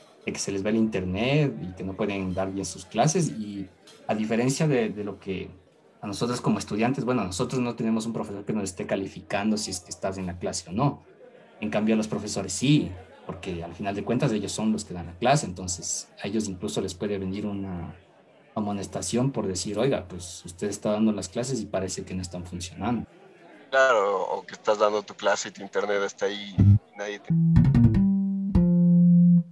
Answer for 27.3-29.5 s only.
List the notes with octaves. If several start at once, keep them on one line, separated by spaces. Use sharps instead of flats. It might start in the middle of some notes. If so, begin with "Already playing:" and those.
Already playing: E3
A#2
C3
A#2
A2
G3
F3